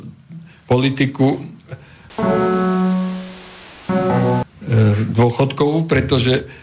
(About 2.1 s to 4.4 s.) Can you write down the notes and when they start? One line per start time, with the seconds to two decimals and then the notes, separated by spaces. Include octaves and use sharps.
2.18 A3
2.23 F#3
3.89 F#3
4.10 B2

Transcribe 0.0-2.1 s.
politiku e,